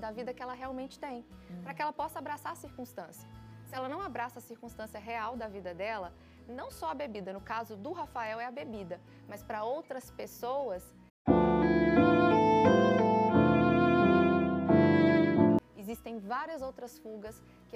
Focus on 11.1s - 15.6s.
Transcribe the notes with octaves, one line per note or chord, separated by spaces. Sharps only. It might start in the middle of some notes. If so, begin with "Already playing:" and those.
D2 D3 F3 B3 D4
E4
A2 E3 B3 D4 F4
A4
A2 G3 B3 F4 C5
A4
F2 C3 E3 A3 D4 F4
F2 E3 G3
G2 D3 F3 A3 E4
A2 F3 A3 D4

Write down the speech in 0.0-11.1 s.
da vida que ela realmente tem, uhum. para que ela possa abraçar a circunstância. Se ela não abraça a circunstância real da vida dela, não só a bebida, no caso do Rafael é a bebida, mas para outras pessoas